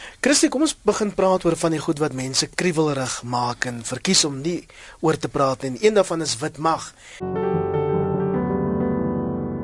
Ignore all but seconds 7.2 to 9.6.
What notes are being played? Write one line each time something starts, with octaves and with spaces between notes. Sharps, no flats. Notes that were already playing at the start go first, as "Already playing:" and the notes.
Already playing: F#1 F#4
F#2 A4
G4
F#1
D3 A4
F#1 G4
A4
F#2
G4
D2 B3
G3
C#3
A3
D2
B3
E3